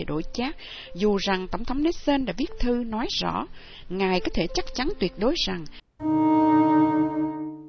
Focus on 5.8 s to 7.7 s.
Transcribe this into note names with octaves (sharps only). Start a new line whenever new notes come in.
D3 D#4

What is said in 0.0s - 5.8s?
để đổi chác, dù rằng Tổng thống Nixon đã viết thư nói rõ, Ngài có thể chắc chắn tuyệt đối rằng